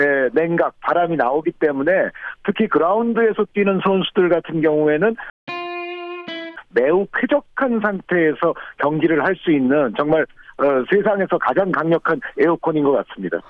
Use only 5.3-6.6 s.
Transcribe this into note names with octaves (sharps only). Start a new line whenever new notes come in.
F4
E4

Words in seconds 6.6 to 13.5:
매우 쾌적한 상태에서 경기를 할 수 있는 정말 어, 세상에서 가장 강력한 에어컨인 것 같습니다.